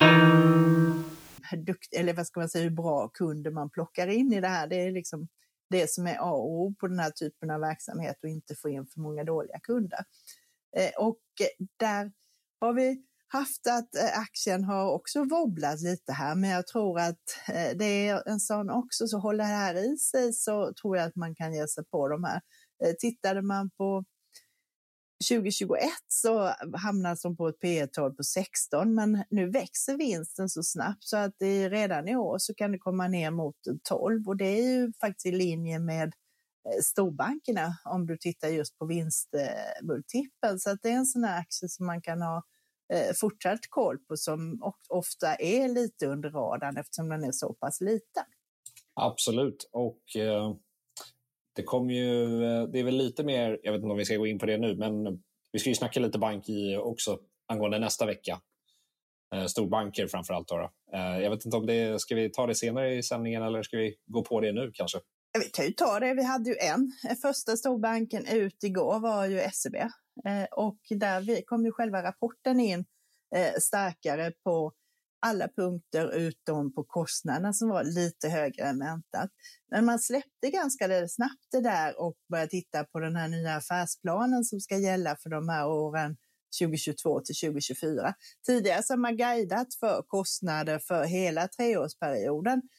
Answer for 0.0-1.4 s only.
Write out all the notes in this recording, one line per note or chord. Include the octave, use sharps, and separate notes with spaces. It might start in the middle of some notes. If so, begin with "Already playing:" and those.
D#3 E3 D#4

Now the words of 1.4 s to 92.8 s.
dukt, eller vad ska man säga, hur bra kunder man plockar in i det här. Det är liksom det som är A och O på den här typen av verksamhet och inte få in för många dåliga kunder. Eh, och där har vi haft att eh, aktien har också wobblat lite här, men jag tror att eh, det är en sån också, så håller det här i sig så tror jag att man kan ge sig på de här. Eh, tittade man på 2021 så hamnar de på ett P tal på 16, men nu växer vinsten så snabbt så att det redan i år så kan det komma ner mot 12 och det är ju faktiskt i linje med eh, storbankerna om du tittar just på vinstmultipeln. Så att det är en sån här aktie som man kan ha eh, fortsatt koll på som ofta är lite under radarn eftersom den är så pass liten. Absolut. Och eh, det kommer ju, eh, det är väl lite mer, jag vet inte om vi ska gå in på det nu, men vi ska ju snacka lite bank i också angående nästa vecka. Eh, storbanker framför allt. Då, eh, jag vet inte om det, ska vi ta det senare i sändningen eller ska vi gå på det nu kanske? Vi kan ju ta det. Vi hade ju en. Första storbanken ut igår var ju SEB och där kom ju själva rapporten in starkare på alla punkter utom på kostnaderna som var lite högre än väntat. Men man släppte ganska snabbt det där och började titta på den här nya affärsplanen som ska gälla för de här åren 2022 till 2024. Tidigare så har man guidat för kostnader för hela treårsperioden.